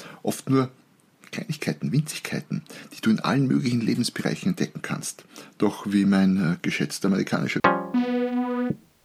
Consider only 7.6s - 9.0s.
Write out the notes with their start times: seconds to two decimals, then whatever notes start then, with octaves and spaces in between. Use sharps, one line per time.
7.64 F3 G3 C#4
7.94 B3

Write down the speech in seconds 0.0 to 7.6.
oft nur Kleinigkeiten, Winzigkeiten, die du in allen möglichen Lebensbereichen entdecken kannst. Doch wie mein äh, geschätzter amerikanischer